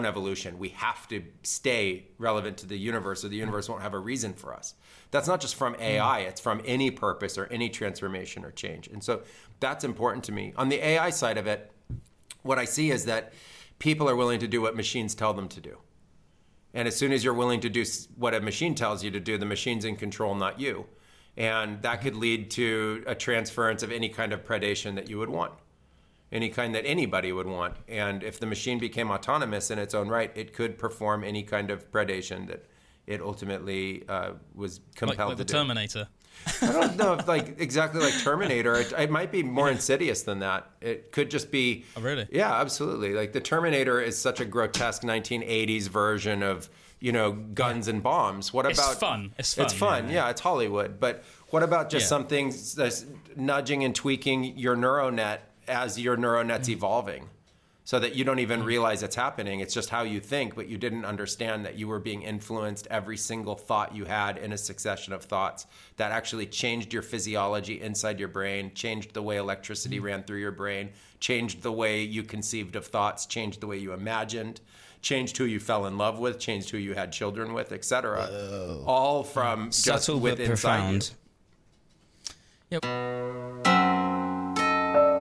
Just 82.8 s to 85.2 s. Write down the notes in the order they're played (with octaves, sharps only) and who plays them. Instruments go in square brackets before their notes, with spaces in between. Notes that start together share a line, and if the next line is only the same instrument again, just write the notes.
[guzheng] B2
F#2 C4 E5
A4 D#5
[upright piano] D5 E6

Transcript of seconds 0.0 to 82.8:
evolution. We have to stay relevant to the universe, or the universe won't have a reason for us. That's not just from AI, mm. it's from any purpose or any transformation or change. And so that's important to me. On the AI side of it, what I see is that people are willing to do what machines tell them to do. And as soon as you're willing to do what a machine tells you to do, the machine's in control, not you. And that could lead to a transference of any kind of predation that you would want any kind that anybody would want. And if the machine became autonomous in its own right, it could perform any kind of predation that it ultimately uh, was compelled like, like to the Terminator. I don't know if like exactly like Terminator. It, it, might be more insidious than that. It could just be. Oh, really? Yeah, absolutely. Like the Terminator is such a grotesque 1980s version of you know guns and bombs. What it's about fun? It's fun. It's fun. Yeah, yeah it's Hollywood. But what about just yeah. something that's nudging and tweaking your neural net as your neural net's mm-hmm. evolving so that you don't even realize it's happening. It's just how you think, but you didn't understand that you were being influenced every single thought you had in a succession of thoughts that actually changed your physiology inside your brain, changed the way electricity mm-hmm. ran through your brain, changed the way you conceived of thoughts, changed the way you imagined, changed who you fell in love with, changed who you had children with, etc. All from Subtle just with profound. inside you. Yeah,